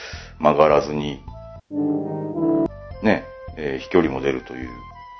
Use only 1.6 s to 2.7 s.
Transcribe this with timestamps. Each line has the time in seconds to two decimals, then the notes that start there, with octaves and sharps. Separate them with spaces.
1.71 G#2 D3 D#3 G3 D4
2.03 D#3 D#4
2.34 D2 D3 E3 G3 E4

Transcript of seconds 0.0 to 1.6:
曲がらずに